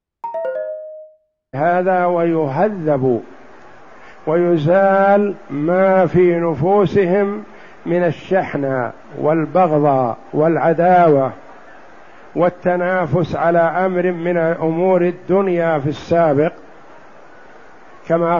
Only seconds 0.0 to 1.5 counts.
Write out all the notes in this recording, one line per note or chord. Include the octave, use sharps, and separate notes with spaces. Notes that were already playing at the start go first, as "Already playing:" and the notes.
A#5
E5
C5
D#5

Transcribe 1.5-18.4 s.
هذا ويهذب ويزال ما في نفوسهم من الشحنة والبغضة والعداوة والتنافس على أمر من امور الدنيا في السابق كما